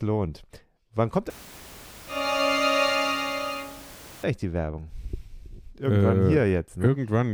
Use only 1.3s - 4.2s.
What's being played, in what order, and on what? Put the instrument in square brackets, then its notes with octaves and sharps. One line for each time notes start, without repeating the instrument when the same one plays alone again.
[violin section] C#4 D5 D#5 D#6 F6 C7